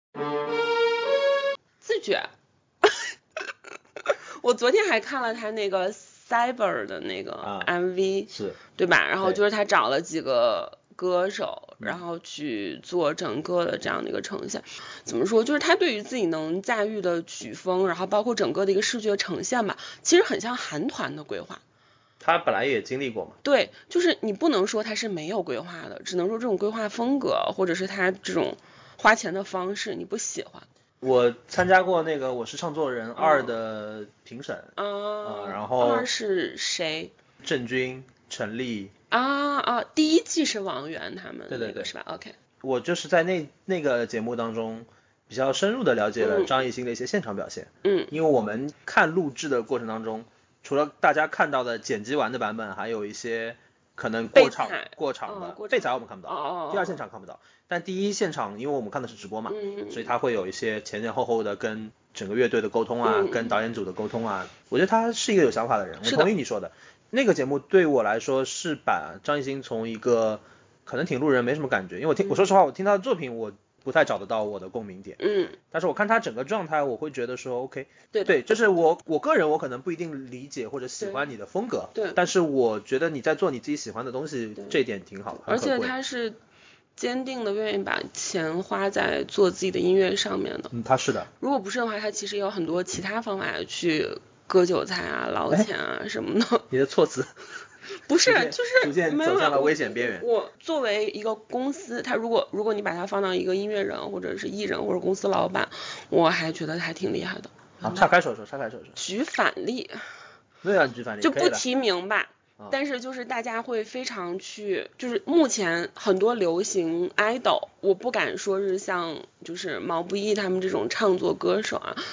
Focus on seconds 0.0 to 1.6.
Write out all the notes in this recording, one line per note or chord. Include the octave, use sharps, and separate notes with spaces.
D3
A#4
C#5